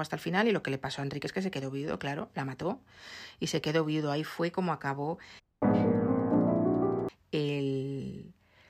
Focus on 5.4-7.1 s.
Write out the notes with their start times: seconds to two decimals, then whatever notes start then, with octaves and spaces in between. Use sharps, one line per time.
5.62 A#1 G#2 F3 B3
5.84 A#3
6.08 C4
6.31 A#1 G#2 F3 D4
6.47 E4
6.65 F#4
6.82 G4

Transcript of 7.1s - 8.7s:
el,